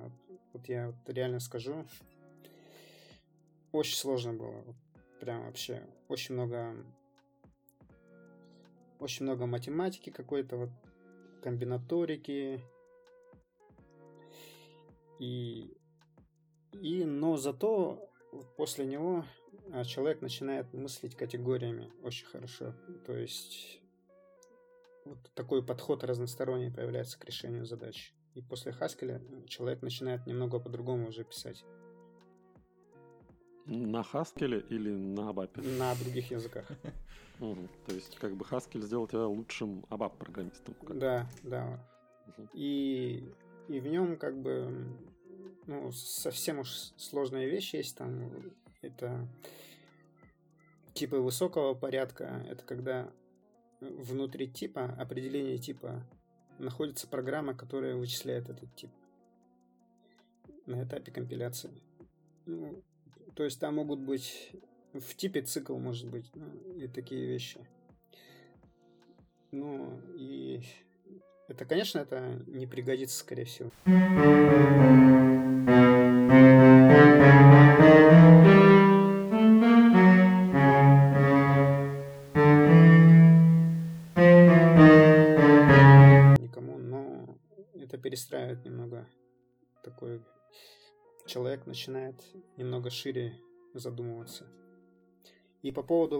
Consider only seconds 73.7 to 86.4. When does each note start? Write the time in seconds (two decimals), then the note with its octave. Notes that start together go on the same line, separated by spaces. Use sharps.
73.86 F#3
74.16 D3
74.47 C#3
74.77 C3
75.68 B2
76.29 C3
76.59 C3
76.89 D3
77.19 C#3
77.50 D3
77.80 D#3
78.10 E3
78.41 G3
79.32 A3
79.62 A#3
79.92 F#3
80.53 C#3
81.13 C#3
82.35 D3
82.65 E3
84.17 F3
84.47 E3
84.77 D#3
85.38 D3
85.68 C#3
85.98 C#3